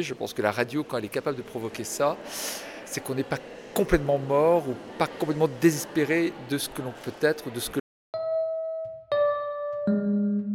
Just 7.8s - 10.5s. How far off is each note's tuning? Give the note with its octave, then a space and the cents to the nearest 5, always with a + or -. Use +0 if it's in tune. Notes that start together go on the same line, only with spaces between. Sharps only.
E5 -35
D5 -10
G#3 -20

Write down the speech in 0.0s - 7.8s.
Je pense que la radio, quand elle est capable de provoquer ça, c'est qu'on n'est pas complètement mort ou pas complètement désespéré de ce que l'on peut être, de ce que